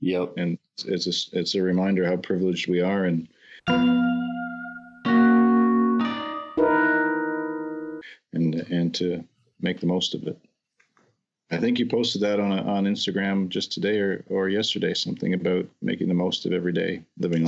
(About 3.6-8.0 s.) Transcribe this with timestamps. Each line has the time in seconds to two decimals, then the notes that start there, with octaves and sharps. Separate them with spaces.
3.68 F3 B3 F5
5.06 A#3 C#4 F#4
6.01 D#4 D5
6.57 D#4 E4 A#4 B4